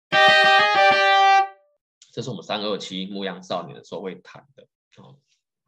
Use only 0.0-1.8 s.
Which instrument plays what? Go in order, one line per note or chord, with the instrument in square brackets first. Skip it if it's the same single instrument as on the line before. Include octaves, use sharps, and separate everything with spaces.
[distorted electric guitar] G4 [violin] D#5
[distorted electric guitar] G4
G4
G#4
[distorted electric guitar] G4 [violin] D5
[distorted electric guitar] G4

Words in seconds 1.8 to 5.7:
这是我们三二七牧羊少年的时候会谈的啊。